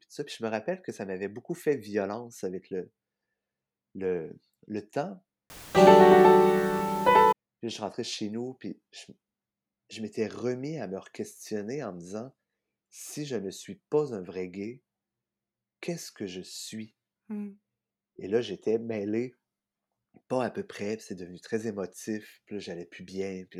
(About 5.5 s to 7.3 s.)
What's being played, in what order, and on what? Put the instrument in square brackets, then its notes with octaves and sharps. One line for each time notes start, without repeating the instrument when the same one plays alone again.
[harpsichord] F#2 E3 G3 D4 [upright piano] G4
[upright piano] A4
F#4
F#4
A4
B4
A4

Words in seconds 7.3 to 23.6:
Puis je rentrais chez nous, puis je, m'étais remis à me questionner en me disant si je ne suis pas un vrai gay, qu'est-ce que je suis Hmm. Et là, j'étais mêlé, pas à peu près, puis c'est devenu très émotif, puis là, j'allais plus bien, puis